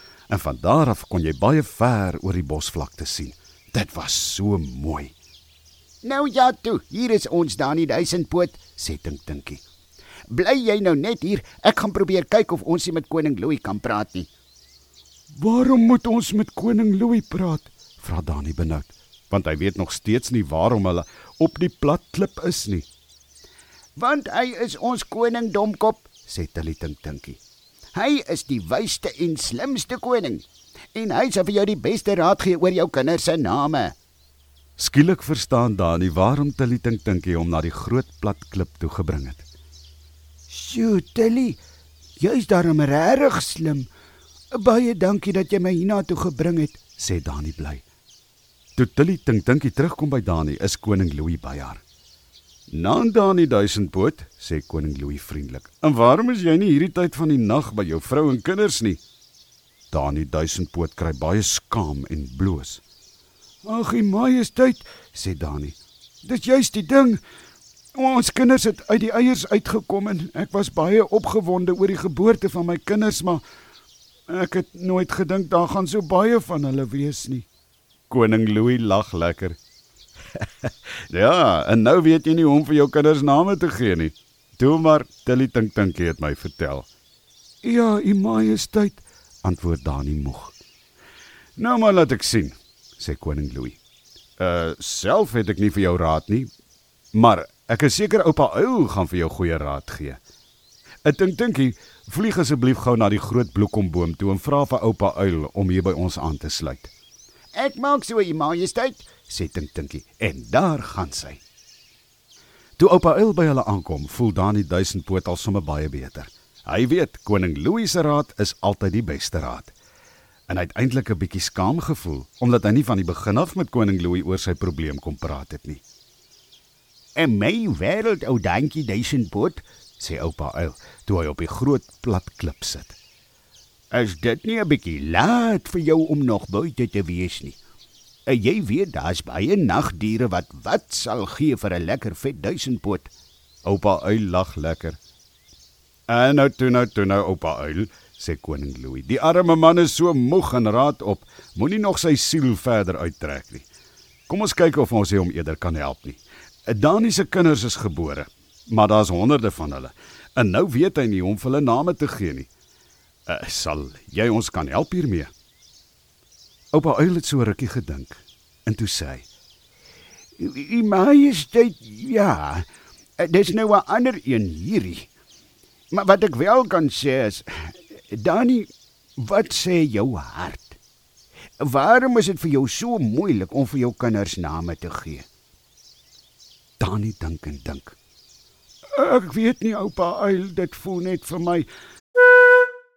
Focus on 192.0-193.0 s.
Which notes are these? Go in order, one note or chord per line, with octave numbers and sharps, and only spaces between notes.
B4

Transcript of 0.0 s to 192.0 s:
en van daar af kon jy baie ver oor die bosvlakte sien. Dit was so mooi. Nou ja toe, hier is ons dan die duisendpoot, sê Tink Tinkie. Bly jy nou net hier, ek gaan probeer kyk of ons nie met koning Louis kan praat nie. Waarom moet ons met koning Louis praat? vra Dani benoud, want hy weet nog steeds nie waarom hulle op die plat klip is nie. Want hy is ons koning domkop, sê Tilly Tink Tinkie. Hy is die wysste en slimste koning en hy sal vir jou die beste raad gee oor jou kinders se name. Skielik verstaan Dani waarom Tilly Tink Tinkie hom na die groot plat klip toe gebring het. "Sjoe, Tilly, jy's darem regtig slim. Baie dankie dat jy my hiernatoe gebring het," sê Dani bly. Toe Tilly Tink Tinkie terugkom by Dani, is koning Louis by haar. "Naan Dani duisendpoot," sê koning Louis vriendelik. "En waarom is jy nie hierdie tyd van die nag by jou vrou en kinders nie?" Dani duisendpoot kry baie skaam en bloos. "Ag, u majesteit," sê Dani. "Dis juist die ding. Ons kinders het uit die eiers uitgekom en ek was baie opgewonde oor die geboorte van my kinders, maar ek het nooit gedink daar gaan so baie van hulle wees nie." Koning Louis lag lekker. ja, en nou weet jy nie hoe om vir jou kinders name te gee nie. Toe maar Tilly Tink Tinkie het my vertel. Ja, u majesteit, antwoord Dani moeg. Nou maar laat ek sien, sê koning Louis. Uh self het ek nie vir jou raad nie, maar ek is seker oupa Uil gaan vir jou goeie raad gee. Ek dink dinkie, vlieg asseblief gou na die groot bloekomboom toe en vra vir oupa Uil om hier by ons aan te sluit. Ek maak so, u majesteit, sê Tink Tinkie en daar gaan sy. Toe oupa Uil by hulle aankom, voel Dani duisendpoot al sommer baie beter. Hy weet koning Louis se raad is altyd die beste raad. En hy het eintlik 'n bietjie skaam gevoel omdat hy nie van die begin af met koning Louis oor sy probleem kom praat het nie. En my wêreld ou dankie duisendpoot, sê oupa Uil toe hy op die groot plat klip sit. As dit nie 'n bietjie laat vir jou om nog buite te wees nie. En jy weet daar's baie nagdiere wat wat sal gee vir 'n lekker vet duisendpoot. Oupa uil lag lekker. En nou toe nou toe nou oupa uil, sê koning Louis. Die arme man is so moeg en raad op, moenie nog sy siel verder uittrek nie. Kom ons kyk of ons hom eerder kan help nie. Dani se kinders is gebore, maar daar's honderde van hulle. En nou weet hy nie hoe om hulle name te gee nie. Uh, sal jy ons kan help hiermee? Oupa Uil het so rukkie gedink en toe sê hy: "U majesteit, ja, dis nou 'n ander een hierdie. Maar wat ek wel kan sê is Dani, wat sê jou hart? Waarom is dit vir jou so moeilik om vir jou kinders name te gee?" Dani dink en dink. Ek weet nie oupa Uil, dit voel net vir my